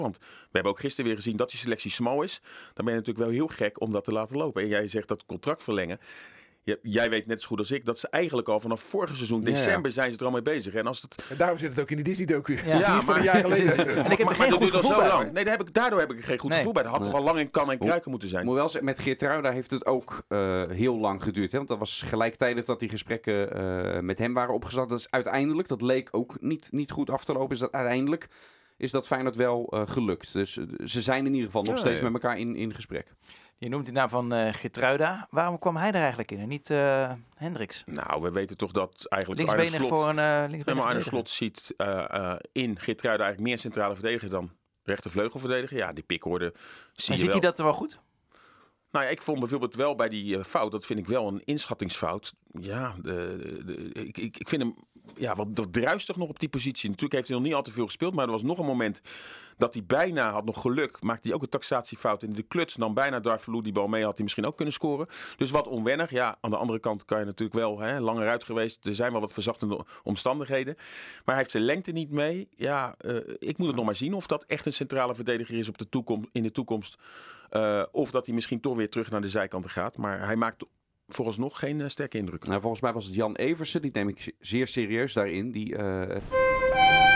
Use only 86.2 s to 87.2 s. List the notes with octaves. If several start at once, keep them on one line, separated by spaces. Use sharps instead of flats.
C5
G5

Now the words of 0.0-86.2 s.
Want we hebben ook gisteren weer gezien dat die selectie smal is. Dan ben je natuurlijk wel heel gek om dat te laten lopen. En jij zegt dat contract verlengen. Ja, jij weet net zo goed als ik dat ze eigenlijk al vanaf vorig seizoen, Ja. december, zijn ze er al mee bezig. En als het. En daarom zit het ook in die Disney-docu. Ja, Ja, maar- maar een jaar geleden. En ik heb maar, geen dat goed duurt al gevoel zo bij. lang. Nee, daar heb ik, daardoor heb ik er geen goed Nee. gevoel bij. Dat had toch al lang in kan en kruiken moeten zijn. Moet wel zeggen, met Geertruida heeft het ook eh, heel lang geduurd. Hè? Want dat was gelijktijdig dat die gesprekken eh, met hem waren opgezet. Dat is uiteindelijk, dat leek ook niet, niet goed af te lopen. Is dat uiteindelijk is dat Feyenoord wel eh, gelukt. Dus eh, ze zijn in ieder geval nog steeds ja. met elkaar in, in gesprek. Je noemt de naam van eh Gertruida. Waarom kwam hij er eigenlijk in en niet eh Hendricks? Nou, we weten toch dat eigenlijk Arne Linksbenig Slot, voor een eh linksbenig maar Arne. Slot ziet eh, eh, in Geertruiden eigenlijk meer centrale verdediger dan rechtervleugelverdediger. Ja, die pikorde zie En je ziet wel. hij dat er wel goed? Nou ik vond bijvoorbeeld wel bij die eh, fout, dat vind ik wel een inschattingsfout. Ja, de, ik, ik, ik vind hem ja, wat, druistig nog op die positie. Natuurlijk heeft hij nog niet al te veel gespeeld, maar er was nog een moment dat hij bijna had nog geluk. Maakte hij ook een taxatiefout in de kluts. Dan bijna verloor die bal mee, had hij misschien ook kunnen scoren. Dus wat onwennig. Ja, aan de andere kant kan je natuurlijk wel hè, langer uit geweest. Er zijn wel wat verzachtende omstandigheden. Maar hij heeft zijn lengte niet mee. Ja, eh, ik moet het nog maar zien of dat echt een centrale verdediger is op de toekom in de toekomst. Eh, of dat hij misschien toch weer terug naar de zijkanten gaat. Maar hij maakt vooralsnog geen eh, sterke indruk. Nou, volgens mij was het Jan Eversen, die neem ik zeer serieus daarin, die eh,